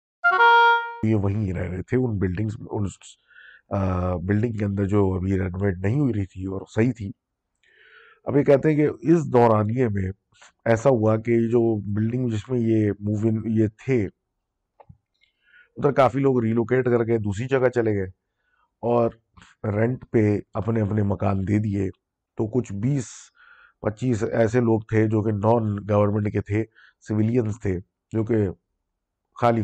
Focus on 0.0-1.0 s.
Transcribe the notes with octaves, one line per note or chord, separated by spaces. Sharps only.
F5
F#4
A#4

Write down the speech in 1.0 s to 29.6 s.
یہ وہیں رہ رہے تھے، ان بلڈنگز ان بلڈنگ کے اندر جو ابھی رینویٹ نہیں ہوئی رہی تھی اور صحیح تھی۔ اب یہ کہتے ہیں کہ اس دورانیے میں ایسا ہوا کہ جو بلڈنگ جس میں یہ موو ان یہ تھے ادھر کافی لوگ ریلوکیٹ کر کے دوسری جگہ چلے گئے اور رینٹ پہ اپنے اپنے مکان دے دیے۔ تو کچھ بیس پچیس ایسے لوگ تھے جو کہ نان گورنمنٹ کے تھے سویلینز تھے، جو کہ خالی